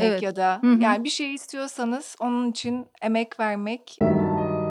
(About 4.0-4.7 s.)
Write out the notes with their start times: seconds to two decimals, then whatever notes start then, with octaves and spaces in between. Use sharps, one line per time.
4.01 G2 D#3 F#3 E5
4.19 A5
4.37 D#5